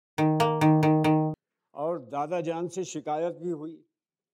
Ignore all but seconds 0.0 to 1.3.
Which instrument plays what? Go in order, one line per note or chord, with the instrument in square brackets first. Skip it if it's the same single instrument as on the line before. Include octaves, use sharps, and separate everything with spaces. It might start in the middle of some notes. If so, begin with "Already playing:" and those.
[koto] D#3
A#3
D#3
D#3
D#3